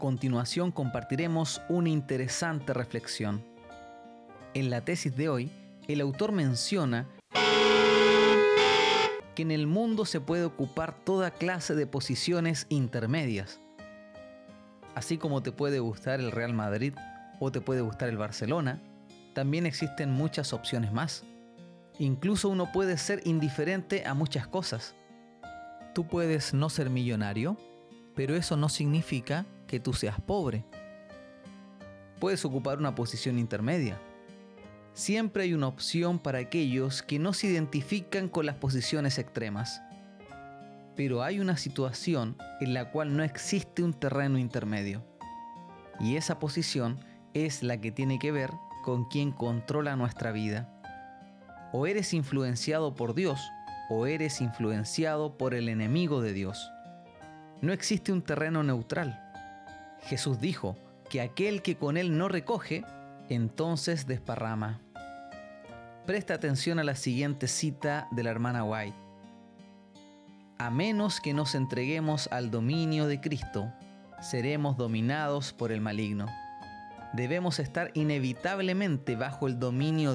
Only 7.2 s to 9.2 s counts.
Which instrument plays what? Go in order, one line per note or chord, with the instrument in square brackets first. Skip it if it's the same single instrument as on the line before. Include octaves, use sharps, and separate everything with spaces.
[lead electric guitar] A3 F#5 [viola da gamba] G#4 B4
[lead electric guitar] G4 A4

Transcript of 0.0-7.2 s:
continuación compartiremos una interesante reflexión. En la tesis de hoy, el autor menciona